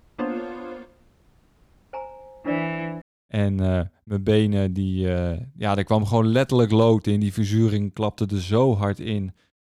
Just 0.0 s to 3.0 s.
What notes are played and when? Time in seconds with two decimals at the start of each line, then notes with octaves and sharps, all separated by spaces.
0.18 A#3 B3 D4 F4 C5 C#5
1.93 C5 G#5 A#5
2.46 E3 D4 C5 D5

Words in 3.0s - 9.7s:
En uh, mijn benen, die, uh, ja, er kwam gewoon letterlijk lood in. Die verzuring klapte er zo hard in